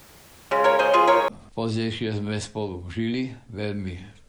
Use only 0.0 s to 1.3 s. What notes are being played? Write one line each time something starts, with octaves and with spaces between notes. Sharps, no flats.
C#3 G#3
A#4 C#5
G#4 C5
F4 G#4
A#4 C#5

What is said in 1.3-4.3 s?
pozdejšie sme spolu žili veľmi